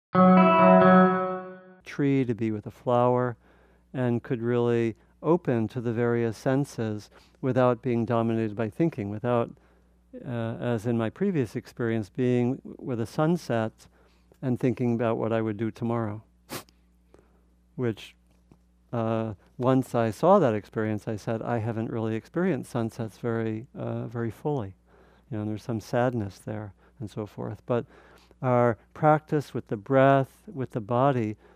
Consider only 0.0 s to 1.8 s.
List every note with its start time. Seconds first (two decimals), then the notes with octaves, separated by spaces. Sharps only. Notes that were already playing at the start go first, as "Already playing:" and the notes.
0.15 F#3
0.37 E4
0.59 F#3
0.81 F#3